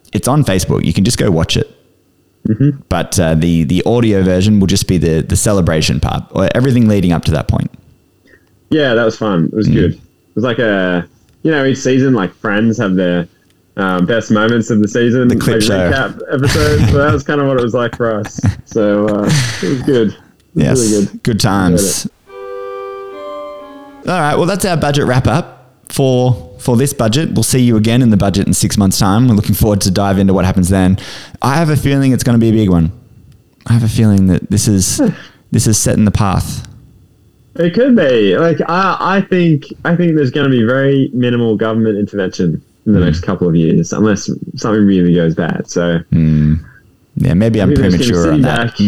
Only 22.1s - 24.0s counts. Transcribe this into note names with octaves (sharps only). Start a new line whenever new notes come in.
G4 B4
D4 C6
C#4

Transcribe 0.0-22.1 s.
it's on Facebook. You can just go watch it. But uh, the the audio version will just be the the celebration part, or everything leading up to that point. Yeah, that was fun. It was Mm. good. It was like a, you know, each season, like Friends have their um, best moments of the season, The clip like, show. recap episodes. so that was kind of what it was like for us. So uh, it was good. It was Yes, really good. good. times.